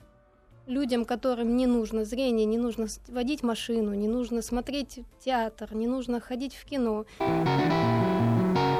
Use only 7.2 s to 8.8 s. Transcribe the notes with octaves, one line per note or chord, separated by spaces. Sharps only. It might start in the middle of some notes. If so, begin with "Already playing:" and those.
Already playing: E4 G4
E3
C#3 F#4 A#4
D4 F#4
E3
E4 G4
A#2
F#3
A#2
F#3
C#3 F#4 A#4